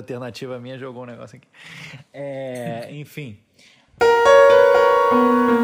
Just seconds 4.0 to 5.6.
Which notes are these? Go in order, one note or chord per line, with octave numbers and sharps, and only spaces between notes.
A#4
C#5
B4
A#4
B3
A#3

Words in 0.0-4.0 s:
alternativa minha jogou um negócio aqui. É, enfim.